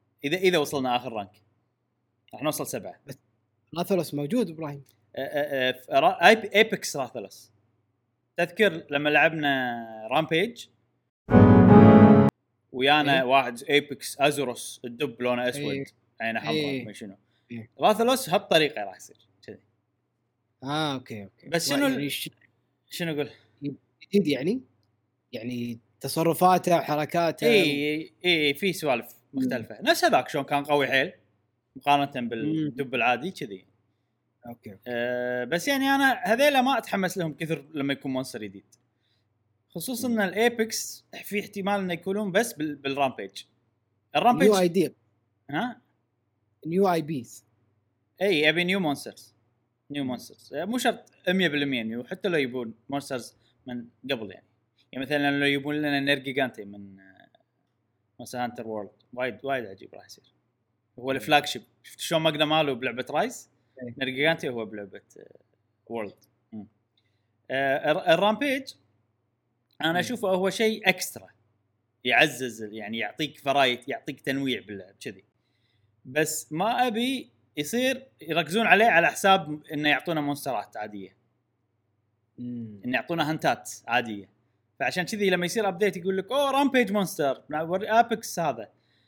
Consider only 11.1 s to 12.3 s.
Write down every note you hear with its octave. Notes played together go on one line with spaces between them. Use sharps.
A1 G2 F#3 G#3 B3
G#2 C#3 E3 G#3 A3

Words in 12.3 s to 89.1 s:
ويانا إيه. واحد apex ازوروس الدب لونه أسود إيه. عينه حمراء إيه. ما شنو. إيه. راثلوس بهالطريقه راح يصير كذي. آه أوكي أوكي. بس شنو يعني شنو أقول؟ جديد يعني؟ يعني تصرفاته وحركاته إي إي في سوالف مختلفة. نفس هذاك شلون كان قوي حيل مقارنة بالدب العادي كذي. أوكي أه بس يعني أنا هذيلا ما أتحمس لهم كثر لما يكون monster جديد. خصوصا إن ال apex في احتمال إنه يكونون بس بال- بال rampage. الرامبيج نيو آي دي. ها؟ نيو آي بيز. إي ابي نيو مونسترز. نيو مونسترز مو شرط 100% نيو حتى لو يبون مونسترز من قبل يعني. يعني مثلا لو يبون لنا نيرجيجانتي من مونستر هانتر وورلد وايد وايد عجيب راح يصير. هو الفلاج شيب شفت شلون مقدم ماله بلعبة رايز إيه. نيرجيجانتي هو بلعبة وورلد الرامبيج أنا مم. أشوفه هو شيء extra يعزز يعني يعطيك variety يعطيك تنويع باللعب كذي. بس ما أبي يصير يركزون عليه على حساب إنه يعطونا monster ات عادية. مم. إنه يعطونا hunt ات عادية. فعشان كذي لما يصير update يقول لك أوه rampage monster apex هذا.